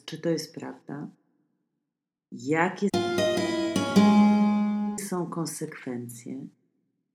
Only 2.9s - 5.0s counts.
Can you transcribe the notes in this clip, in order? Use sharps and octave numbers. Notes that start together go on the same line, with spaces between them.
F4
D#5
E4
C#4
G#3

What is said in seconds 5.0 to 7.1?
są konsekwencje?